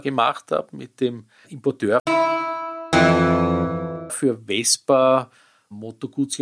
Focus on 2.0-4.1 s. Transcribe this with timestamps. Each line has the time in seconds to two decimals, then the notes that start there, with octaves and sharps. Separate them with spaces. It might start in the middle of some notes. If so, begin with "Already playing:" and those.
2.07 E4
2.93 F2 E3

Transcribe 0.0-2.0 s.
gemacht habe, mit dem Importeur